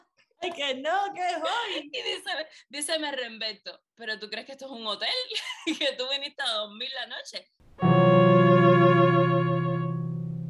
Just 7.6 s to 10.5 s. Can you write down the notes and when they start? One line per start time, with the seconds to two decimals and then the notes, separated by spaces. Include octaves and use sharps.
7.82 C3 E3 F#3 F4 C#5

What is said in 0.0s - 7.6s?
Que no, que hoy. Y dice, dice me Remberto, pero tú crees que esto es un hotel y que tú viniste a dormir la noche.